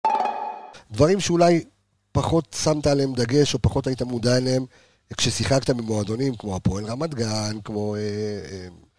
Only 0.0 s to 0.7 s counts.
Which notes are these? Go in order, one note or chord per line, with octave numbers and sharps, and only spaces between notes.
A5
G#5
D5
F#5
G#5